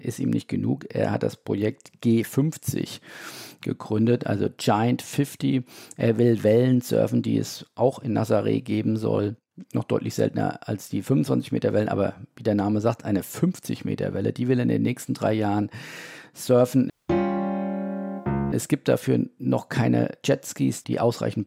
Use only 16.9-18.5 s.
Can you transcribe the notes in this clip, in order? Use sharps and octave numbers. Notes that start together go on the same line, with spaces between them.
G3 C#4 F4
C#2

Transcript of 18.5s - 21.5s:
Es gibt dafür noch keine Jetskis, die ausreichend